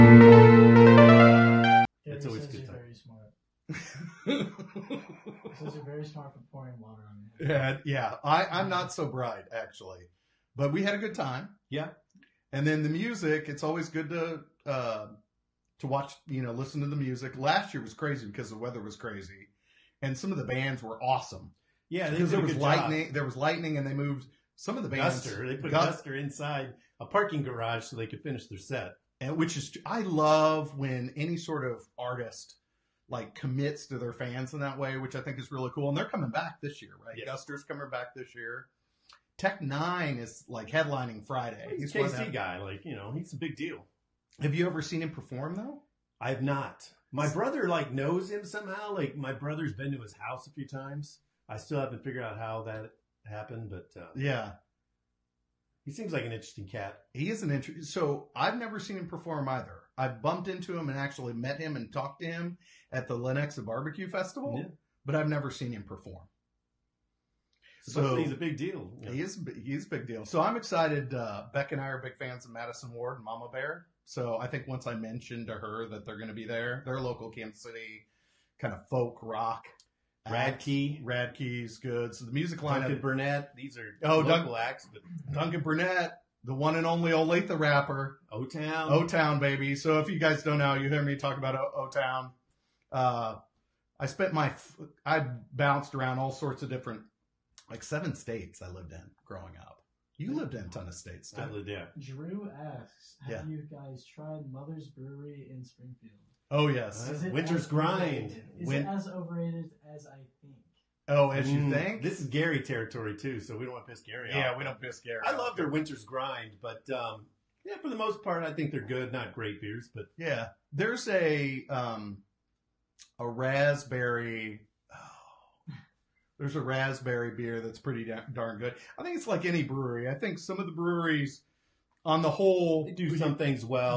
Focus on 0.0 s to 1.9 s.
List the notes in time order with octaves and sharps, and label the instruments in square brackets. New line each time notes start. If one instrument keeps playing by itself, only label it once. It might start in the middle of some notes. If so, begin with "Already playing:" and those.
Already playing: [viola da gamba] A#2 [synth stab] A4
[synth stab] A#4
[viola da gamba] A#2 [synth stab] A4
[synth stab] A#4
C5
D5
E5
F5
G5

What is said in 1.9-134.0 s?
Gary It's always says good you're time. very smart. He says you're very smart for pouring water on your head. yeah, yeah. I, I'm not so bright actually, but we had a good time. yeah. And then the music, it's always good to uh, to watch, you know, listen to the music. Last year was crazy because the weather was crazy, and some of the bands were awesome Yeah. Because there was lightning. There was lightning, and they moved some of the Job. bands. Guster. They put Gus- Guster inside a parking garage so they could finish their set. and which is I love when any sort of artist like commits to their fans in that way, which I think is really cool. And they're coming back this year, right? Yes. Guster's coming back this year. Tech N9ne is like headlining Friday. He's a one KC guy. Like, you know, he's a big deal. Have you ever seen him perform though? I have not. My brother like knows him somehow. Like my brother's been to his house a few times. I still haven't figured out how that happened, but uh, Yeah. he seems like an interesting cat. He is an interesting. So I've never seen him perform either. I've bumped into him and actually met him and talked to him at the Lenexa Barbecue Festival, Yeah. but I've never seen him perform. So he's a big deal. He is he's a big deal. So I'm excited. Uh, Beck and I are big fans of Madisen Ward and Mama Bear. So I think once I mentioned to her that they're going to be there, they're local Kansas City kind of folk rock. Act. Radkey, Radkey's good. So the music line Duncan. Burnett. These are Oh, local Dun- acts, but Duncan Burnett, the one and only Olathe rapper. O Town. O Town, baby. So if you guys don't know, you hear me talk about O Town. Uh, I spent my, f- I bounced around all sorts of different, like seven states I lived in growing up. You lived in a ton of states too. I lived there. Drew asks, have Yeah. you guys tried Mother's Brewery in Springfield? Oh yes. Is it Winter's Grind. Is Win- it as overrated as I think? Oh, as you Mm, think? This is Gary territory too, so we don't want to piss Gary yeah, off. we don't piss Gary. I off. love their Winter's Grind, but um, yeah, for the most part, I think they're good. Not great beers, but Yeah, there's a um, a raspberry. Oh, there's a raspberry beer that's pretty da- darn good. I think it's like any brewery. I think some of the breweries, on the whole, they do some things well.